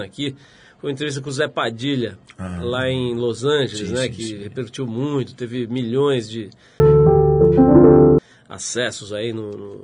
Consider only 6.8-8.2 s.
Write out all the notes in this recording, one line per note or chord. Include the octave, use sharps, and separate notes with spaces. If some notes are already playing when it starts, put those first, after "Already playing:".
Already playing: A1 D2 A4
D2 G4
F3 A4
C4
D4
D2 F4
A4
G4